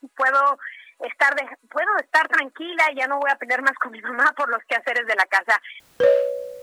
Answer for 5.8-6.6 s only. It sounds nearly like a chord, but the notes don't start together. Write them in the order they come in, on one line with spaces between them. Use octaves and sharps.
B4 C#5 D#5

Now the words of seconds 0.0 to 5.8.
puedo estar de, puedo estar tranquila y ya no voy a pelear más con mi mamá por los quehaceres de la casa.